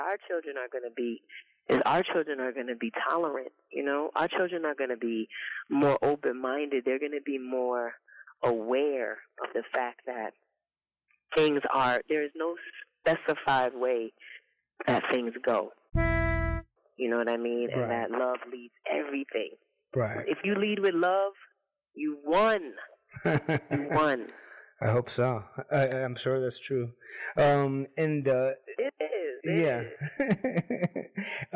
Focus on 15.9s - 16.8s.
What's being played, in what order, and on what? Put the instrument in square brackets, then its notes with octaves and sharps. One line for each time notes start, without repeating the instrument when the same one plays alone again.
[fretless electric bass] E1 B1 [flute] E4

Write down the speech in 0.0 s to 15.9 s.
our children are going to be is our children are going to be tolerant. You know, our children are going to be more open minded. They're going to be more aware of the fact that things are there is no specified way that things go.